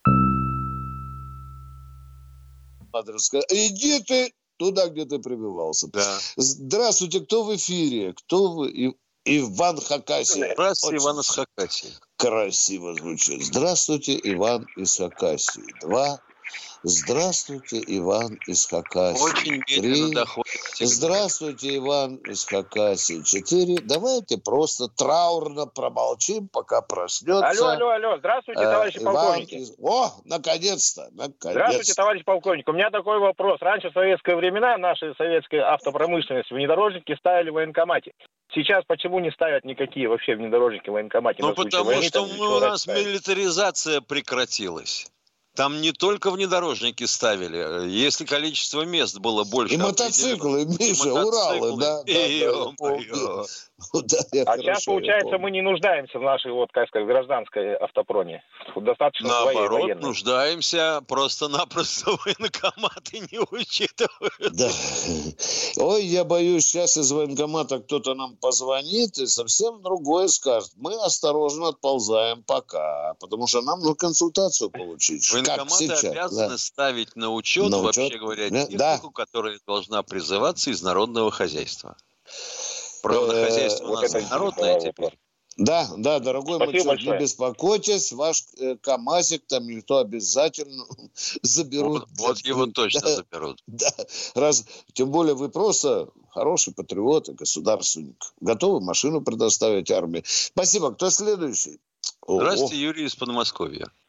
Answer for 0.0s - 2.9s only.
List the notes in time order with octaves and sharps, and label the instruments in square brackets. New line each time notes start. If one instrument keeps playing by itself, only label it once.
[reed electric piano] C2 E6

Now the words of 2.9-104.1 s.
адресу, иди ты туда, где ты прививался. Да. Здравствуйте, кто в эфире? Кто вы? Иван Хакасия. Здравствуйте, Иван из Хакасии. Красиво звучит. Здравствуйте, Иван из Хакасии. Два. Здравствуйте, Иван из Хакасии. Очень медленно доходит. Здравствуйте, Иван из Хакасии. Четыре. Давайте просто траурно промолчим, пока проснется. Алло, алло, алло. Здравствуйте, э, товарищи Иван полковники. Из... О, наконец-то, наконец-то. Здравствуйте, товарищ полковник. У меня такой вопрос. Раньше в советское времена наши советская автопромышленность внедорожники ставили в военкомате. Сейчас почему не ставят никакие вообще внедорожники в военкомате? Ну, потому войны, что мы, у нас ставить? милитаризация прекратилась. Там не только внедорожники ставили, если количество мест было больше. И мотоциклы, Миша, и Уралы, да. да, да, да, а сейчас, получается, мы не нуждаемся в нашей, вот, как сказать, гражданской автопроне. Достаточно Наоборот, своей нуждаемся, просто-напросто военкоматы не учитывают. Да. Ой, я боюсь, сейчас из военкомата кто-то нам позвонит и совсем другое скажет. Мы осторожно отползаем пока, потому что нам нужно консультацию получить. Военкоматы обязаны да. ставить на учет, на учет, вообще говоря, технику, да. которая должна призываться из народного хозяйства. Правда, э, хозяйство у нас народное теперь. Да, да, дорогой мой человек, не беспокойтесь, ваш э, КАМАЗик там никто обязательно заберут. Вот, вот его точно да, заберут. Да, раз, тем более вы просто хороший патриот и государственник. Готовы машину предоставить армии. Спасибо. Кто следующий? Здравствуйте, О. Юрий из Подмосковья.